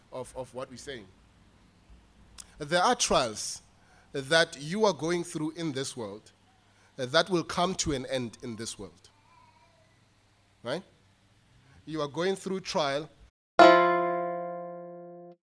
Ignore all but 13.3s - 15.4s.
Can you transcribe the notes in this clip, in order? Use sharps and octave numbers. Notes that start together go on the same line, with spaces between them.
F3 E4 F4